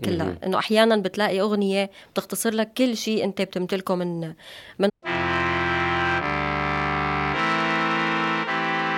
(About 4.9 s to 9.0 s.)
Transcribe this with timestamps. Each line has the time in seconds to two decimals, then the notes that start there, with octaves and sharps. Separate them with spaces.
5.04 F2 C3 F3 C4 E4
6.18 D2 D3 G3
7.32 E3 A3 C4 E4 A#4
8.46 E3 A3 C4 E4 G4